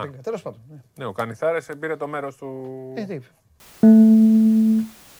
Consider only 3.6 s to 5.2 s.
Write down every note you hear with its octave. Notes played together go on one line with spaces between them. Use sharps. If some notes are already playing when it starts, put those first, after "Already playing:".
A3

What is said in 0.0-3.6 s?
Τίγκα. Τέλος πάντων. ναι. Ναι, ο Κανιθάρες πήρε το μέρος του. Ε, τι είπε.